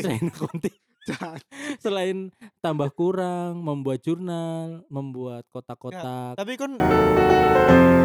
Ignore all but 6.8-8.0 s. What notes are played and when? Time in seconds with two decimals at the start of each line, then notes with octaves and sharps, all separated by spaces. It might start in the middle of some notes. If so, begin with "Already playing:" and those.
Already playing: F1 D#2 D#3 F#3 F#5
6.91 A4
7.17 F#4
7.30 F#4
7.42 A4
7.55 C5
7.67 F2 C3 F3 C5